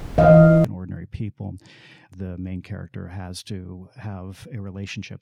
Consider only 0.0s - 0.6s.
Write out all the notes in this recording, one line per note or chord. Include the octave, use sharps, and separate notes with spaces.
E3 D#5 F5